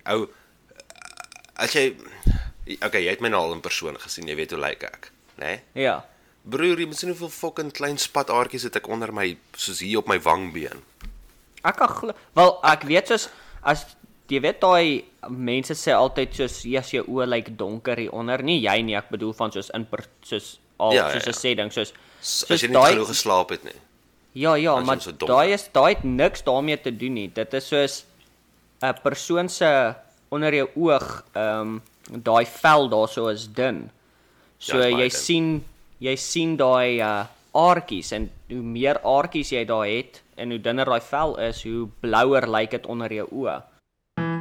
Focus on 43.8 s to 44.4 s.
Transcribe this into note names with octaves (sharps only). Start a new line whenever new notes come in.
E3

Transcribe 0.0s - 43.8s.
Ou as jy Okay, jy het my nou al in persoon gesien, jy weet hoe lyk ek, né? Nee? Ja. Broer, jy moet sien hoeveel fucking klein spataartjies het ek onder my soos hier op my wangbeen. Ek kan glo Wel, ek weet soos as jy weet daai mense sê altyd soos ja, as jou oë lyk donker hier onder, nie jy nie, ek bedoel van soos in per, soos al Ja, ja, soos 'n ja. sê ding soos So, as jy nie genoeg geslaap het nie. Ja, ja, maar so daai is daai het niks daarmee te doen nie. Dit is soos 'n persoon se onder jou oog, ehm um, daai vel daarso is dun. So Ja, baie jy dun. sien jy sien daai uh aartjies en hoe meer aartjies jy daar het en hoe dunner daai vel is, hoe blouer lyk dit onder jou oë.